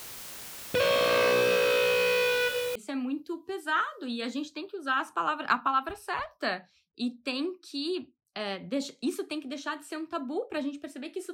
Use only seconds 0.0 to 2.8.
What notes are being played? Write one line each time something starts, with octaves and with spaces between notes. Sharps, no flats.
B4 C#5